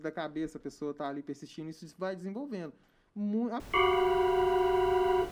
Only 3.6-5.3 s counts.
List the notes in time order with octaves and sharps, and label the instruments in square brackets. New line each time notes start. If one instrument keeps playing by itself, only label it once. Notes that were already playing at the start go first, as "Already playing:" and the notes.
[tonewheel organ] F#4 G4 F5 F#5 B5